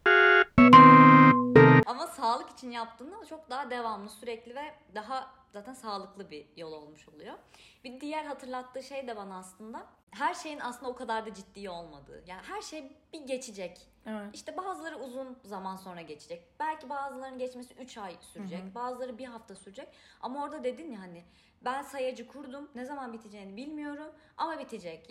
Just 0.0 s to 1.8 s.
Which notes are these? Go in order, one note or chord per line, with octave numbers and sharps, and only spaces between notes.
F#4 G#4 F5
B3 C#5 E5
D#3 C4 C6
C3 D#3 A4 A#4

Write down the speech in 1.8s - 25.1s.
Ama sağlık için yaptığında çok daha devamlı, sürekli ve daha zaten sağlıklı bir yol olmuş oluyor. Bir diğer hatırlattığı şey de bana aslında her şeyin aslında o kadar da ciddi olmadığı. Yani her şey bir geçecek. Evet. İşte bazıları uzun zaman sonra geçecek. Belki bazılarının geçmesi 3 ay sürecek. Bazıları bir hafta sürecek. Ama orada dedin ya hani ben sayacı kurdum. Ne zaman biteceğini bilmiyorum ama bitecek.